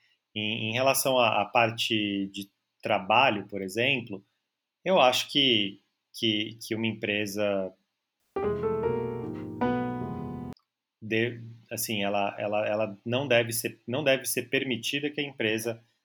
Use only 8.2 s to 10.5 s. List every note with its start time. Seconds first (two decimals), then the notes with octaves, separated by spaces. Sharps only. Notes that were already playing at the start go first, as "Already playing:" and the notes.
8.36 G4
8.43 F2 C3 E3 G3 G#3 G#4
8.63 A3 A4
8.83 B1 B2 F#3 A#3 B3 A#4
9.22 G#2 F3 A#3 D#4 G4
9.61 B1 B2 F#3 A3 B3 B4
10.01 F#1 E2 C3 F3 G#3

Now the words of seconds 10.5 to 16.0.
de, assim, ela, ela, ela não, deve ser, não deve ser permitida que a empresa,